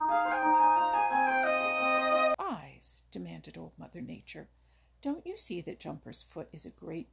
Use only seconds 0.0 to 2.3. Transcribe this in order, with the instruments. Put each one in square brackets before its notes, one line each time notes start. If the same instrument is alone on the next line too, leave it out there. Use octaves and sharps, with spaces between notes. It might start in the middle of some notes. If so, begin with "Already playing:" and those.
Already playing: [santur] D#4
[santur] G#4 [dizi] F5
[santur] C5
[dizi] G#5
G5
[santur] D#4
[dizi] A#5
[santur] D#4 [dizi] G#5
[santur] F4 [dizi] A#5
[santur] G#4 [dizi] G#5
[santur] C4 [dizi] G#5
[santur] C5 [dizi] G5
[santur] F4 [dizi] D#5
[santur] G#4
C4
C5
F4